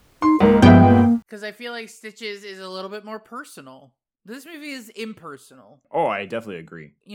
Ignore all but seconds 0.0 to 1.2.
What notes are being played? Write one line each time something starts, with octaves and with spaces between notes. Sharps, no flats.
D#4 C6
C#2 G#2 A#3 A#4
G2 A#2 F3 G#3 B3 E5 G5
A#3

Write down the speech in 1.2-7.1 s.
Because I feel like Stitches is a little bit more personal This movie is impersonal. Oh, I definitely agree. You